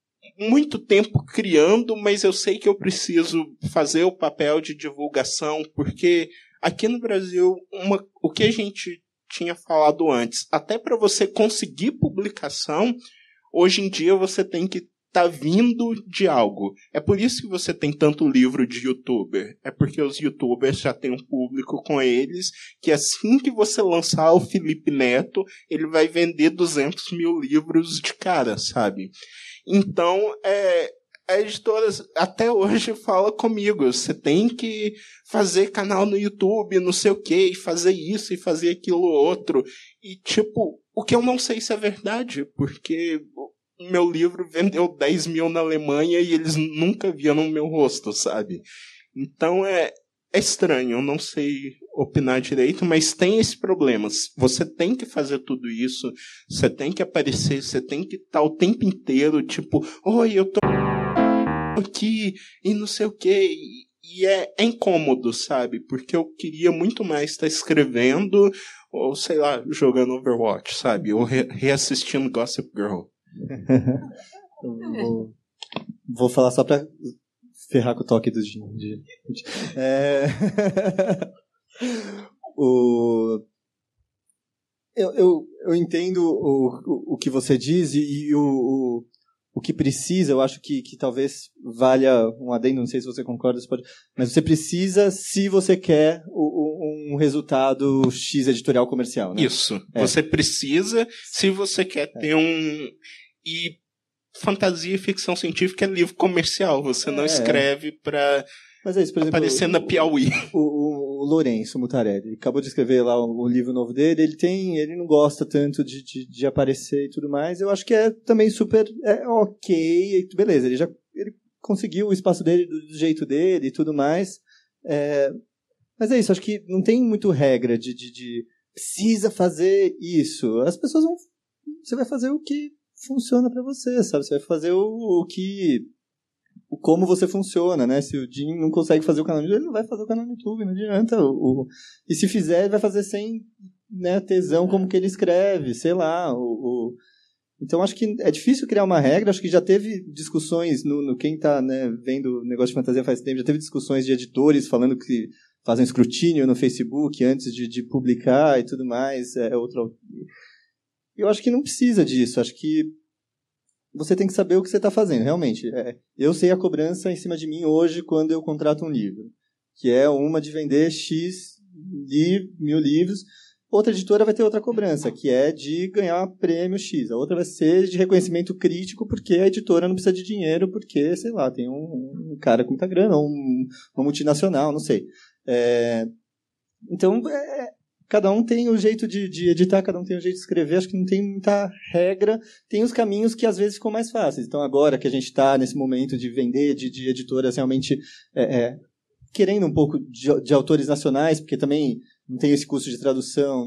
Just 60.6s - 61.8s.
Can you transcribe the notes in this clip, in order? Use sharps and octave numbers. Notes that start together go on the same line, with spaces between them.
D2 B2 G3
A3 C4 E4 F5
D#2